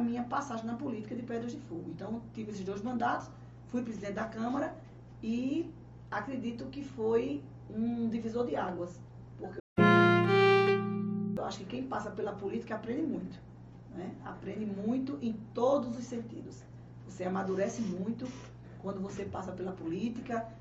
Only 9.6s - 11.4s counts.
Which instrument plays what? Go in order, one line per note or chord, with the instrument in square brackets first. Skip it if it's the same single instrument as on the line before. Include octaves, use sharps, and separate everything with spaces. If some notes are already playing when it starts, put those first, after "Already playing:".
[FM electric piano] A#2 F3 G#3 [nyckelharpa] F4
[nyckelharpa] G4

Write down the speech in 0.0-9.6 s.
minha passagem na política de Pedras de Fogo. Então, tive esses dois mandatos, fui presidente da Câmara e acredito que foi um divisor de águas, porque